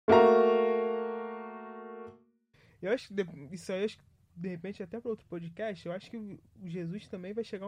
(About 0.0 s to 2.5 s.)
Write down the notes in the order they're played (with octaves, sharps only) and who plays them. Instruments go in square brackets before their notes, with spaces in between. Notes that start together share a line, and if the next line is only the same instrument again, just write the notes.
[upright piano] A3 A#3 F#4 A#5